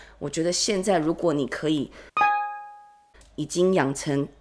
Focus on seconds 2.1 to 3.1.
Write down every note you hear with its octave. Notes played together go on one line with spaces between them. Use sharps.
G#5 D#6